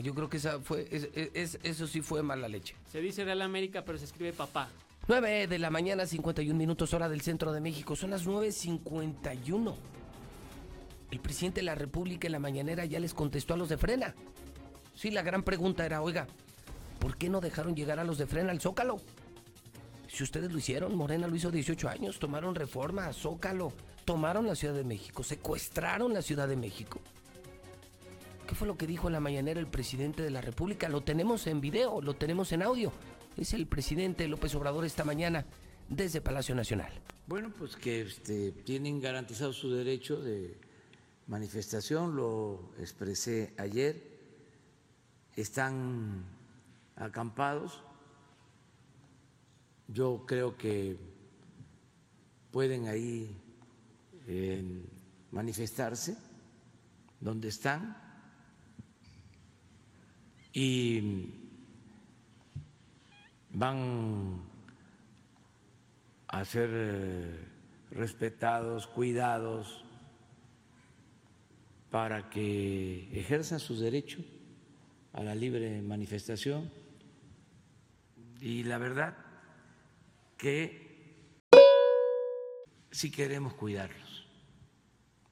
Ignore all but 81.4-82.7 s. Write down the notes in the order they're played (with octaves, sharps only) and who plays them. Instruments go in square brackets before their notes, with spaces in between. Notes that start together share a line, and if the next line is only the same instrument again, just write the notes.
[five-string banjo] B4 C#5